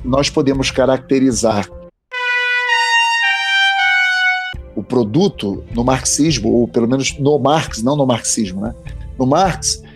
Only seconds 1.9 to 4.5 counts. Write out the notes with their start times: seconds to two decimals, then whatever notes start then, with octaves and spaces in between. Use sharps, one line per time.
2.13 B4
2.68 A#5
3.23 G5
3.78 F#5